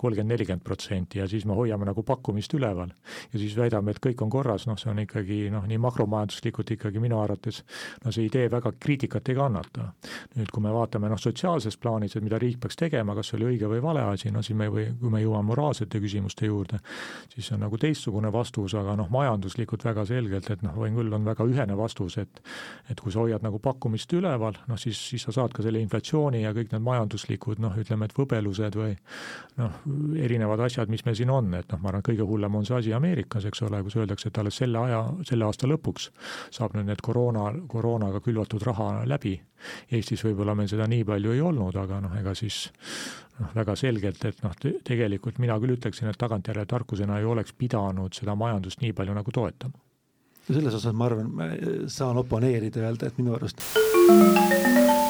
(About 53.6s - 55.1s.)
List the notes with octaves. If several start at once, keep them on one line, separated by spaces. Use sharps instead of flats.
A4
F4
G#3
F#3
G#5
C#5
B3
D5
A5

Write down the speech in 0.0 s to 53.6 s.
kolmkümmend, nelikümmend protsenti ja siis me hoiame nagu pakkumist üleval. ja siis väidame, et kõik on korras, noh, see on ikkagi noh, nii makromajanduslikult ikkagi minu arvates no see idee väga kriitikat ei kannata. nüüd, kui me vaatame noh, sotsiaalses plaanis, et mida riik peaks tegema, kas see oli õige või vale asi, no siis me või kui me jõuame moraalsete küsimuste juurde, siis see on nagu teistsugune vastus, aga noh, majanduslikult väga selgelt, et noh, võin küll, on väga ühene vastus, et et kui sa hoiad nagu pakkumist üleval, noh siis, siis sa saad ka selle inflatsiooni ja kõik need majanduslikud noh, ütleme, et võbelused või noh, erinevad asjad, mis meil siin on, et noh, ma arvan, kõige hullem on see asi Ameerikas, eks ole, kus öeldakse, et alles selle aja, selle aasta lõpuks saab nüüd need koroona, koroonaga külvatud raha läbi. Eestis võib-olla meil seda nii palju ei olnud, aga noh, ega siis noh, väga selgelt, et noh, tegelikult mina küll ütleksin, et tagantjärele tarkusena ei oleks pidanud seda majandust nii palju nagu toetama ja selles osas ma arvan, ma saan oponeerida ja öelda, et minu arust